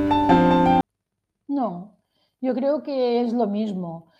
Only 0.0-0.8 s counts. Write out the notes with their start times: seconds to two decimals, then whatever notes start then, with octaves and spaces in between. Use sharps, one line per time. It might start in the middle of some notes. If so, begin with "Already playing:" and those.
Already playing: G2
0.11 A5
0.29 F3 C4 A5
0.51 A5
0.66 G5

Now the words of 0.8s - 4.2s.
No, yo creo que es lo mismo.